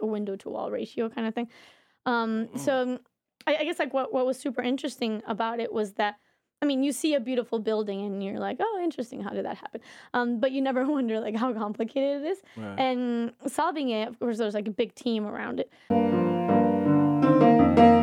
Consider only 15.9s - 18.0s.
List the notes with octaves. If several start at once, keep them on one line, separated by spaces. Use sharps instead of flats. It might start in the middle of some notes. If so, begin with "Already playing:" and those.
Already playing: G2 A#3
F3
G2 A#3
D3
D#3 C4
A#3
F2
A#3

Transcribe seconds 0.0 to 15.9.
a window to wall ratio kind of thing. Um, So I, I guess like what what was super interesting about it was that I mean, you see a beautiful building and you're like, oh, interesting. How did that happen? Um, but you never wonder like how complicated it is. Right. And solving it, of course, there's like a big team around it.